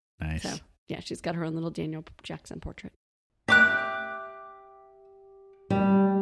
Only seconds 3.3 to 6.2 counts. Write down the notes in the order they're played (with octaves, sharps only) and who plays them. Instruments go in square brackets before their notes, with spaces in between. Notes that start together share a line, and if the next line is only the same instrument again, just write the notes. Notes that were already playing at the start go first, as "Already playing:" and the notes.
[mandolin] G4 D6 F#6 [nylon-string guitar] E5
[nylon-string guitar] G3